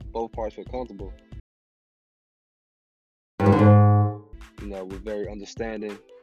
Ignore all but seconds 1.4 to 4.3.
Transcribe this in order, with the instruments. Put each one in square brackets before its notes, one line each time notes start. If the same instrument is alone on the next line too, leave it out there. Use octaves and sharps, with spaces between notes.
[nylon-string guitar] G2
G3
D3
G#2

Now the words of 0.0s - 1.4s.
both parties feel comfortable